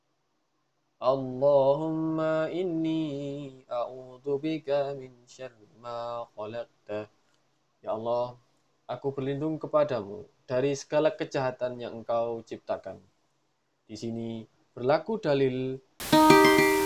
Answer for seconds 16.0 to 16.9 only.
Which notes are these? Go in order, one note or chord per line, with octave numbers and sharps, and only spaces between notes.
D#4
G4
C6
G4